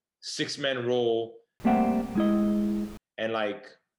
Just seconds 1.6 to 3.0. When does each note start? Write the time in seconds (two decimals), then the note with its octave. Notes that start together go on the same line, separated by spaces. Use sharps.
1.65 G3 A3 A#3 C4 E5 F#5
2.15 G#3 E4 D#5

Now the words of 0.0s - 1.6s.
six men role,